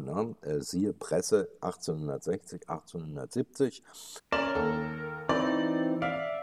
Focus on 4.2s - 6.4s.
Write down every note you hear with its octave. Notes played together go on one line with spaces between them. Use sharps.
C#4 A#4 D5 E7
D#2 A4
E3 C4 D#4 D5
D5 E5 F5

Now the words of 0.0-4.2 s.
Ne? Äh, siehe Presse 1860, 1870.